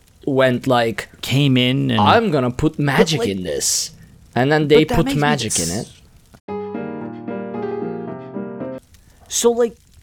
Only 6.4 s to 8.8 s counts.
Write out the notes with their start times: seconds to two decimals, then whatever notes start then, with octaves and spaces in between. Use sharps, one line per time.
6.48 G2 G#4
6.74 D#3 G3 A#3
7.01 A#2
7.28 G3 A#3
7.54 A#2 G#4
7.62 G4
7.71 G#4
7.81 F3 A#3
8.07 C3
8.34 G3 A#3
8.60 C3 C4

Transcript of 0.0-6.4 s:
went like, Came in and "I'm gonna put magic like- in this," and then they put magic in it.